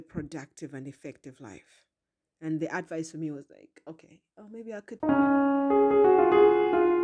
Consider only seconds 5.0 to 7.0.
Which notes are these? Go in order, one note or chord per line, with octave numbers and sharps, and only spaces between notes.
D#4
C#4
G#4
G#4
F#4
F4
G#4
F4